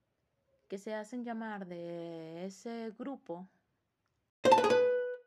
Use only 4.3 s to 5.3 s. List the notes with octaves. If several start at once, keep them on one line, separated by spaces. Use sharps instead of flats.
C5
A5
B4
G#4
B4